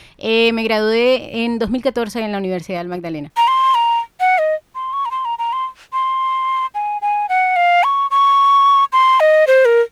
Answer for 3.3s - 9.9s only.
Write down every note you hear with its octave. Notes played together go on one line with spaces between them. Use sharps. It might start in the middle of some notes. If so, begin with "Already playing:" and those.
A#5
C6
A#5
F#5
D#5
C6
C#6
A#5
C6
A#5
A#5
C6
C6
G#5
G#5
F#5
F5
C#6
C#6
C6
D#5
C5
A#4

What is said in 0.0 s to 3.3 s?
eh, me gradué en 2014 en la Universidad del Magdalena.